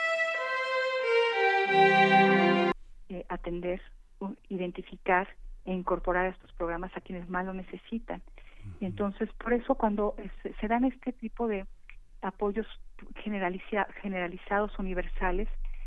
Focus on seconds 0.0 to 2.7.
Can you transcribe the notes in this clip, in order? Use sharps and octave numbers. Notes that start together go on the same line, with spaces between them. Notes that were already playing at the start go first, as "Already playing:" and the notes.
Already playing: E5
C5
A#4
G4
E3 G3 C4 G4
F4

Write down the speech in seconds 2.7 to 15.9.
eh, atender, identificar e incorporar a estos programas a quienes más lo necesitan. Y entonces, por eso cuando se, se dan este tipo de apoyos generaliza, generalizados, universales,